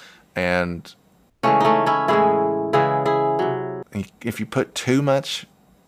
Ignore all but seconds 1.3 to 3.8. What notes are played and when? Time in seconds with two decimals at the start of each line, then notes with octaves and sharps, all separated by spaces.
1.43 C#3 E3 G#3 A3 C#4
1.60 A3 C#4 D#4
1.86 C#4 E4
2.08 A2 E3 G#3 E4 G#4
2.73 C#3 E3 G#3 E4 G#4
3.05 E4 G#4
3.39 C3 F#3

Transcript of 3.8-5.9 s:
if you put too much